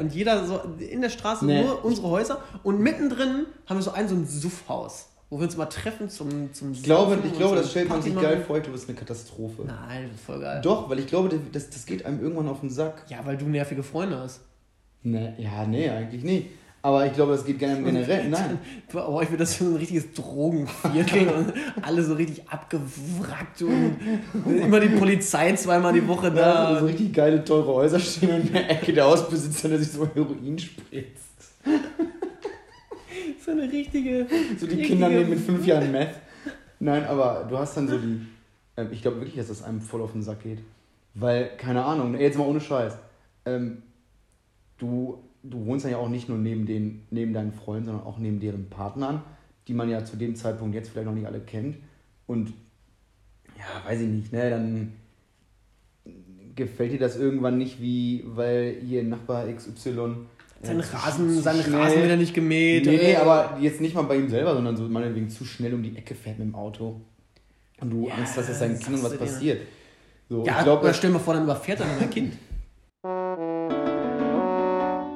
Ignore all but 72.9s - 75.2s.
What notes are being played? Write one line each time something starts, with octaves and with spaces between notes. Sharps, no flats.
F#3
E3
D3 C#4 E4
C#4 E4
E4
B3 D4
A#3 C#4
F#3 B3 D4
D4 F#4
D4 F#4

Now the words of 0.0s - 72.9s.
Und jeder so in der Straße Nee. nur unsere Häuser und mittendrin haben wir so ein so ein Suffhaus. wo wir uns mal treffen zum zum Ich glaube, ich glaube das stellt man sich geil vor. Ich glaube, das ist eine Katastrophe. Nein, voll geil. Doch, weil ich glaube, das, das geht einem irgendwann auf den Sack. Ja, weil du nervige Freunde hast. Ne, ja, nee, eigentlich nicht. Aber ich glaube, das geht gerne generell. Nein. Bei euch wird das so ein richtiges Drogenviertel und alle so richtig abgewrackt und immer die Polizei zweimal die Woche Da da. so richtig geile, teure Häuser stehen und in der Ecke der Hausbesitzer, der sich so Heroin spritzt. So eine richtige. So die richtige- Kinder nehmen mit fünf Jahren Meth. Nein, aber du hast dann so die. Ähm, ich glaube wirklich, dass das einem voll auf den Sack geht. Weil, keine Ahnung, jetzt mal ohne Scheiß. Ähm, du, du wohnst ja auch nicht nur neben, den, neben deinen Freunden, sondern auch neben deren Partnern, die man ja zu dem Zeitpunkt jetzt vielleicht noch nicht alle kennt. Und ja, weiß ich nicht, ne, dann gefällt dir das irgendwann nicht, wie, weil hier Nachbar XY. Seinen äh, zu- Rasen, seinen schnell- Rasen wieder nicht gemäht. Nee, nee, äh, aber jetzt nicht mal bei ihm selber, sondern so meinetwegen zu schnell um die Ecke fährt mit dem Auto. Und du Ja, Angst hast, dass seinen sagst Kindern was passiert. So, Ja, ich glaube, oder stell dir mal vor, dann überfährt er noch ein Kind.